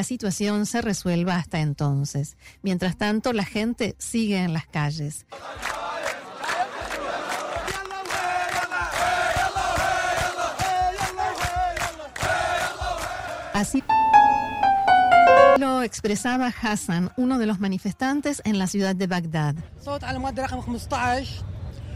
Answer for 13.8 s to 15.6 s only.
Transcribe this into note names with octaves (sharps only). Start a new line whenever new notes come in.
A5
G#5
G5
F#5
F5
C5
C#5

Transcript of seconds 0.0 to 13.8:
situación se resuelva hasta entonces. Mientras tanto, la gente sigue en las calles. Así